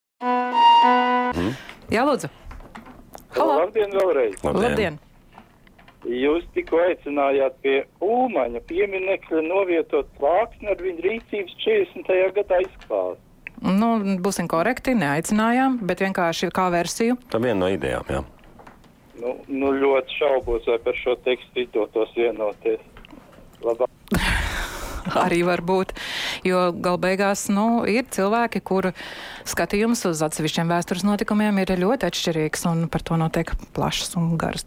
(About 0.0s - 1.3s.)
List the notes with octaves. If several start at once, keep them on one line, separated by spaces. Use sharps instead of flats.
B3
A#5
B3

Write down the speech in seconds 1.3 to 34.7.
Mm -hmm. Jā, lūdzu. Halo. Labdien, vēlreiz. Labdien. Labdien. Jūs tikko aicinājāt pie Ulmaņa pieminekļa novietot plāksni ar viņa rīcības 40. gadā izklāstu. Nu, būsim korekti, neaicinājām, bet vienkārši kā versiju. Tā viena no idejām, jā. Nu, nu ļoti šaubos, vai par šo tekstu izdotos vienoties. Labāk. Arī var būt jo gal beigās nu, ir cilvēki, kuru skatījums uz atsevišķiem vēstures notikumiem ir ļoti atšķirīgs, un par to notiek plašas un garas